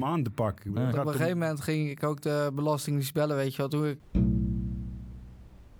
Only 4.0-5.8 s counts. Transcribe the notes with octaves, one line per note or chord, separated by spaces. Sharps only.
B1 A2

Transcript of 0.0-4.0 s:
om aan te pakken. Nee. Op een gegeven moment ging ik ook de belastingdienst bellen, weet je wel, toen ik